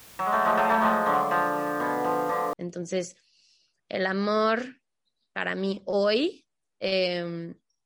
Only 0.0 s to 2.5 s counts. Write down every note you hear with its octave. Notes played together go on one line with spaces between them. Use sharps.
F#3
G#3
F#3 A3
F3 G#3
F#3 A3
F#3 A3
F3 G#3
D3 F#3
F3
B2
F3
D3